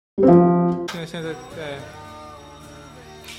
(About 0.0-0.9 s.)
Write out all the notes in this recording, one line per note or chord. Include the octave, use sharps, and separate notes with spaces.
G3
C4
F3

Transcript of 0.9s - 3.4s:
现在现在在。